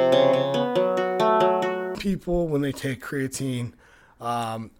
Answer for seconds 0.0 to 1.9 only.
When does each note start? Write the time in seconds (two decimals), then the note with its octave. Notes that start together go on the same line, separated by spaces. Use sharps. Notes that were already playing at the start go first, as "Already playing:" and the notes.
Already playing: C3 F3
0.12 C#3
0.33 C#3
0.54 B3
0.75 F#3
0.97 F#4
1.20 A3
1.40 F#3
1.62 F#4